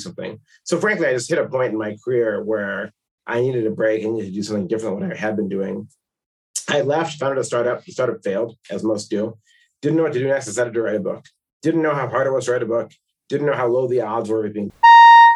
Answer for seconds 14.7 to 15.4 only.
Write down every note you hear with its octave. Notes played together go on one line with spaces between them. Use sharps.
A#5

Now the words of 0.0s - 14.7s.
something. So frankly, I just hit a point in my career where I needed a break. I needed to do something different than what I had been doing. I left, founded a startup. The startup failed, as most do. Didn't know what to do next. Decided to write a book. Didn't know how hard it was to write a book. Didn't know how low the odds were of being